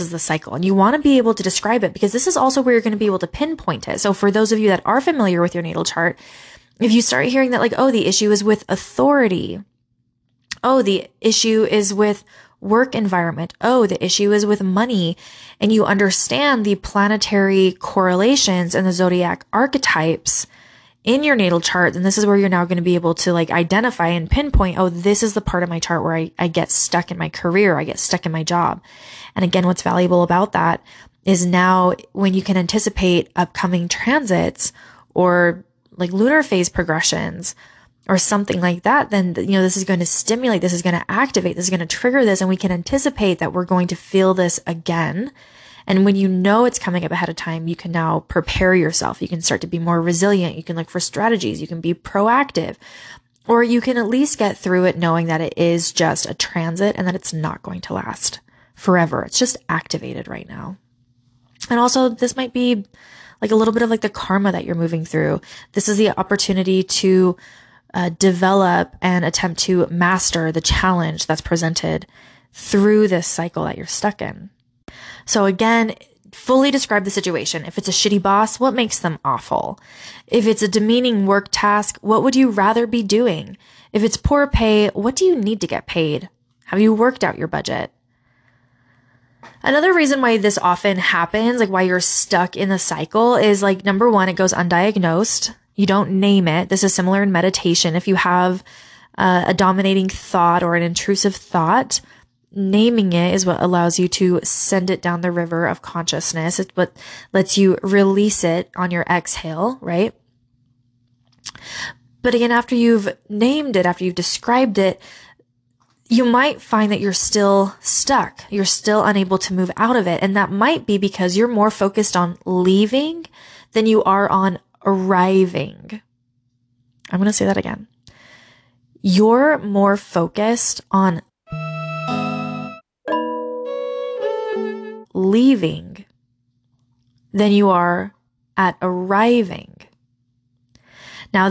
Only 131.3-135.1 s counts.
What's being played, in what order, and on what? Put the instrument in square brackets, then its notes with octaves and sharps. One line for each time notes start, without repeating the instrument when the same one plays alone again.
[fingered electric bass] D#3 [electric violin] E5 E6
[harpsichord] G#2 B3
[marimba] A#3 D#4 [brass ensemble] B4 [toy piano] D5 D#5 B5
[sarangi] C#5
[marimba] G#4 C#5 [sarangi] A4
[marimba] A3 G4